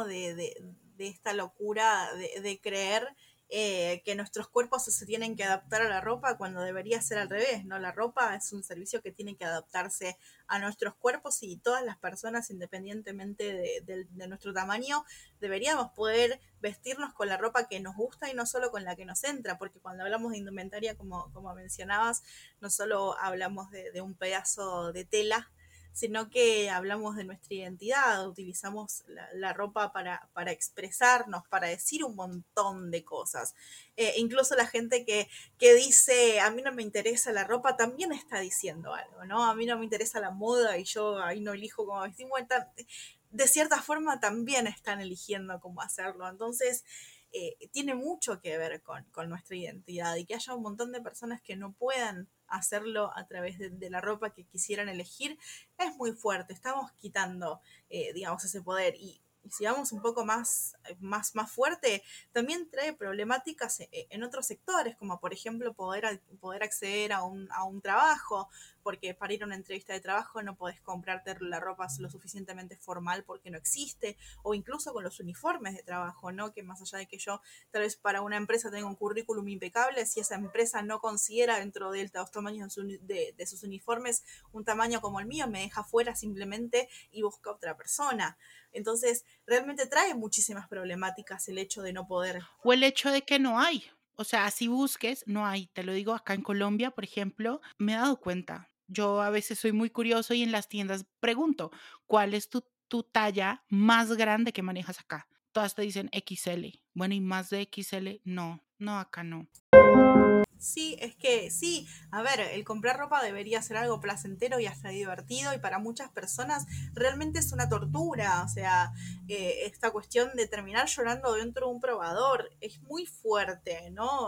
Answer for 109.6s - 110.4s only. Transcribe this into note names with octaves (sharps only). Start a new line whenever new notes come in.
G#3 C5
C4
G#3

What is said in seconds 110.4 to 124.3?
Sí, es que sí, a ver, el comprar ropa debería ser algo placentero y hasta divertido y para muchas personas realmente es una tortura, o sea, eh, esta cuestión de terminar llorando dentro de un probador es muy fuerte, ¿no?